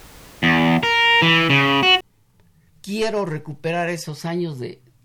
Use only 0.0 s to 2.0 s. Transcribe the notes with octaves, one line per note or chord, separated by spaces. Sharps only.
E2
A#4
E3
C#3
F#4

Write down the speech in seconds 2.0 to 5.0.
Quiero recuperar esos años de,